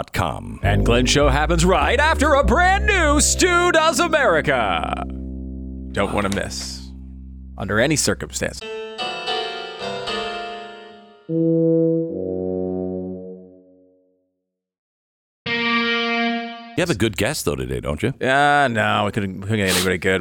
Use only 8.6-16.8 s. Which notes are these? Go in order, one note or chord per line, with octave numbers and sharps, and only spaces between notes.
A3
E3 F3 D4 F#4
F3 A#3 C#4 F#4 G4 A4
G2 C3 C5 F5
G#3 A#3 D4 F4 G#4 A4
E3
F#2
A#3